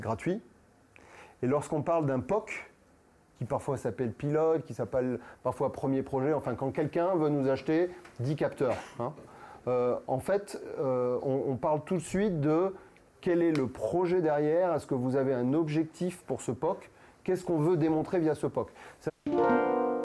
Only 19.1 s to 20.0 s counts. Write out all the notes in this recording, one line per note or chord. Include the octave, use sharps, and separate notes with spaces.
D4
F4
A#4
C5
B3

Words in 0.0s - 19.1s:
gratuit. Et lorsqu'on parle d'un POC, qui parfois s'appelle pilote, qui s'appelle parfois premier projet, enfin quand quelqu'un veut nous acheter 10 capteurs, hein, euh, en fait, euh, on, parle tout de suite de quel est le projet derrière, est-ce que vous avez un objectif pour ce POC Qu'est-ce qu'on veut démontrer via ce POC? C'est